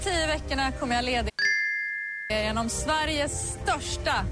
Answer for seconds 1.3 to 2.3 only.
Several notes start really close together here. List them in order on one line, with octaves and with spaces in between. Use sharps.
G#6 A6 C7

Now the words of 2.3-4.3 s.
er genom Sveriges största